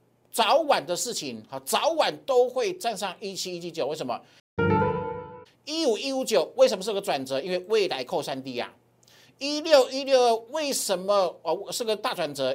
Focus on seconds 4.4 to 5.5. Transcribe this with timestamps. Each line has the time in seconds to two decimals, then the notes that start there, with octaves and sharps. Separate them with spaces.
4.58 G2 D3 F3 A#4
4.70 A4
4.81 B4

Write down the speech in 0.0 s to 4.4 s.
早晚的事情，好，早晚都会站上一七一七九，为什么？